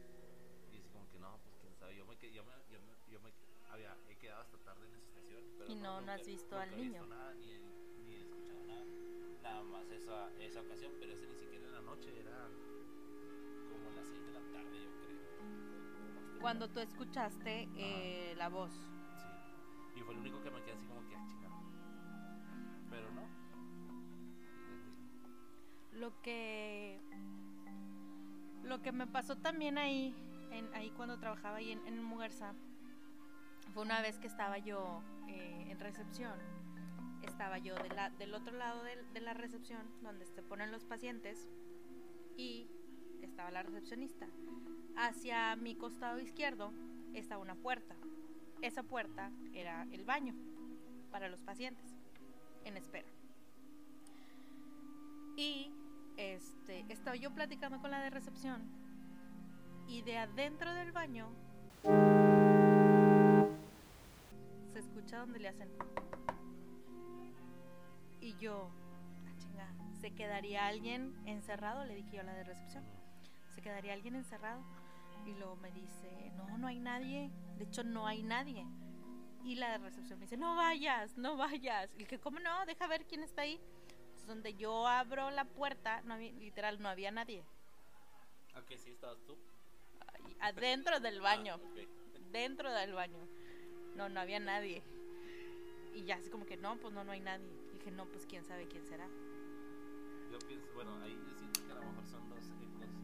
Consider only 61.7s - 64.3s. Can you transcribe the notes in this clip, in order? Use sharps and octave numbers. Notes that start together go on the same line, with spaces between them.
D#3 G#3 D#4 G4